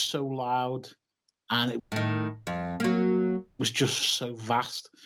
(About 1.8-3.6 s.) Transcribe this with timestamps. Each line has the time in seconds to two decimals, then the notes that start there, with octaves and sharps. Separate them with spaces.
1.92 A2 D#3
2.47 F2
2.80 F#3 A#3